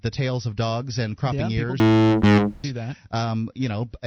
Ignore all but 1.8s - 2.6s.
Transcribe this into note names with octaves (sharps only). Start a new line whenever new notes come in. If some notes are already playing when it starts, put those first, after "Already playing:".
Already playing: A2
G#2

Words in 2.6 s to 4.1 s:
People do that. Um, you know,